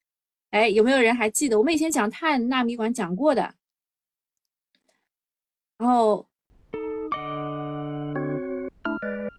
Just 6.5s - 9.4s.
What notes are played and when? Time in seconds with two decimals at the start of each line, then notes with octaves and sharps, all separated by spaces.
6.74 D#4 A4
7.12 D3 D#5 F#5 D6
8.15 C4 F#4 C#5
8.85 A3 D4 E4 F6
9.03 G#3 B4 D5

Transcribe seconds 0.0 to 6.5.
哎，有没有人还记得？我们以前讲碳纳米管讲过的。然后